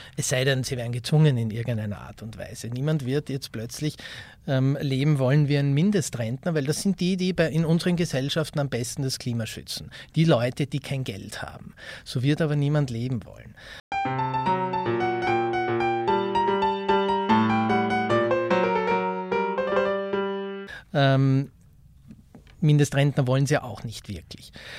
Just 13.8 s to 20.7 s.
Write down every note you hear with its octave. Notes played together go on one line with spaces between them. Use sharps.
G5
C3
A5
A5
F#3 A#5
A5
A#2
F#5
F#5
A#2 G5
F#5
A#2
G5
G3 A5
A#5
G3
A5
G3 A5
A#5
A2 A5
G5
G3 F#5
F#5
A#2 D5
C5
F#3 C5
A#4
A4
F#3 A#4
G3 A#4
C5
D5
G3 C5
D5
G3